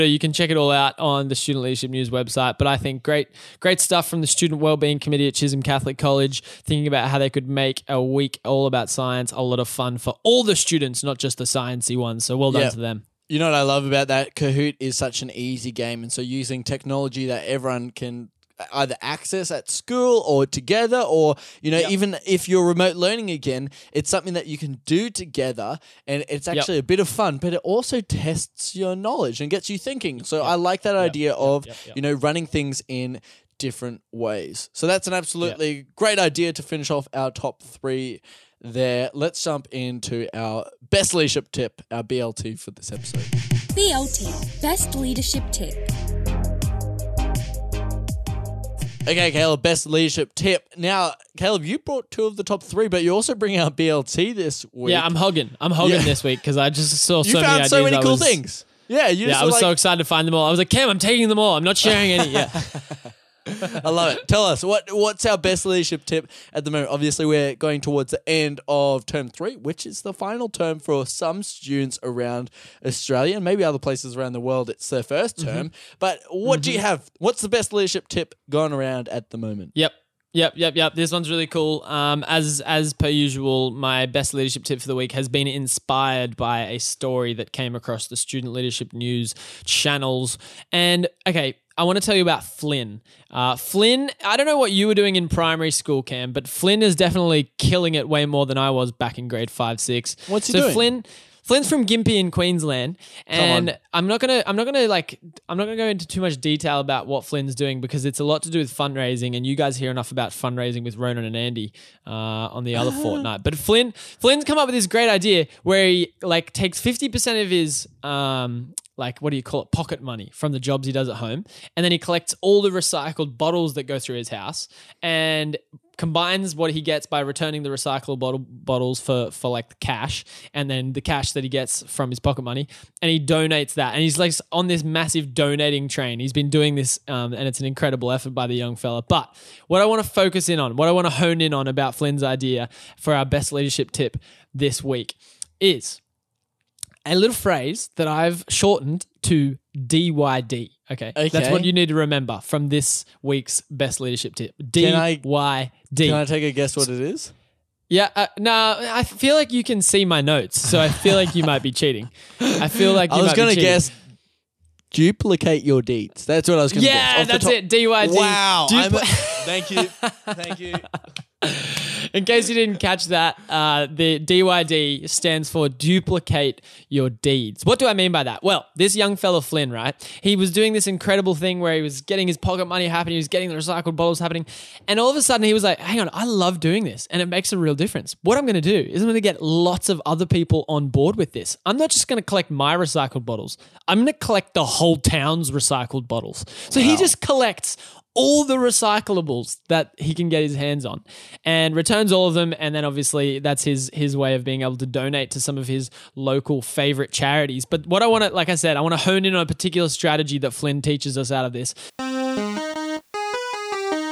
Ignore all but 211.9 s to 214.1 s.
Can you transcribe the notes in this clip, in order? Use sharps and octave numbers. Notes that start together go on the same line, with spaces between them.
C4
G#3
D#4
D#4
G#4
B4
G#4
G4
D#4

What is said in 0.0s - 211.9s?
You can check it all out on the Student Leadership News website. But I think great, great stuff from the Student Wellbeing Committee at Chisholm Catholic College, thinking about how they could make a week all about science a lot of fun for all the students, not just the sciencey ones. So well done Yeah. to them. You know what I love about that? Kahoot is such an easy game. And so using technology that everyone can either access at school or together or you know even if you're remote learning again it's something that you can do together and it's actually a bit of fun but it also tests your knowledge and gets you thinking. So i like that idea of yep, yep. you know running things in different ways. So that's an absolutely great idea to finish off our top three there. Let's jump into our best leadership tip our blt for this episode. BLT Best Leadership Tip. Okay, Caleb, best leadership tip. Now, Caleb, you brought two of the top three, but you also bring out BLT this week. Yeah, I'm hugging. I'm hugging Yeah. this week because I just saw you so many found ideas. so many I cool was- things. Yeah, you Yeah, just I were was like, so excited to find them all. I was like, Cam, I'm taking them all. I'm not sharing any. Yeah. I love it. Tell us what what's our best leadership tip at the moment. Obviously, we're going towards the end of term three, which is the final term for some students around Australia and maybe other places around the world. It's their 1st Mm-hmm. term. But what do you have? What's the best leadership tip going around at the moment? Yep. Yep, yep, yep. This one's really cool. Um, as as per usual, my best leadership tip for the week has been inspired by a story that came across the Student Leadership News channels. And okay, I want to tell you about Flynn. Uh, Flynn, I don't know what you were doing in primary school, Cam, but Flynn is definitely killing it way more than I was back in grade five, six. What's he so doing? Flynn. Flynn's from Gympie in Queensland, and. I'm not gonna, I'm not gonna like, I'm not gonna go into too much detail about what Flynn's doing because it's a lot to do with fundraising, and you guys hear enough about fundraising with Ronan and Andy uh, on the other fortnight. But Flynn, Flynn's come up with this great idea where he like takes 50 percent of his um, like what do you call it pocket money from the jobs he does at home and then he collects all the recycled bottles that go through his house and combines what he gets by returning the recyclable bottle, bottles for for like cash and then the cash that he gets from his pocket money and he donates that. And he's like on this massive donating train. He's been doing this um, and it's an incredible effort by the young fella. But what i want to focus in on what i want to hone in on about flynn's idea for our best leadership tip this week is a little phrase that I've shortened to DYD. Okay. That's what you need to remember from this week's best leadership tip. Can I- DYD. Can I take a guess what it is? yeah. Uh, no, I feel like you can see my notes, so I feel like you might be cheating. I feel like you I was going to guess duplicate your deeds. That's what I was going to guess. Yeah, that's it. DYD. Wow. I'm a- thank you. Thank you. In case you didn't catch that, uh, the DYD stands for duplicate your deeds. What do I mean by that? Well, this young fellow Flynn, right? He was doing this incredible thing where he was getting his pocket money happening, he was getting the recycled bottles happening, and all of a sudden he was like, "Hang on, I love doing this, and it makes a real difference. What I'm going to do is I'm going to get lots of other people on board with this. I'm not just going to collect my recycled bottles. I'm going to collect the whole town's recycled bottles. So he just collects all the recyclables that he can get his hands on and returns all of them. And then obviously that's his his way of being able to donate to some of his local favorite charities. But what i want to like i said i want to hone in on a particular strategy that flynn teaches us out of this